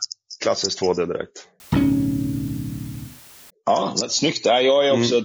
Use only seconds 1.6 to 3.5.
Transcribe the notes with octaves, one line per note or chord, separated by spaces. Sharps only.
D1 B1 A#2 C#4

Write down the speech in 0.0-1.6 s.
klassiskt 2D direkt.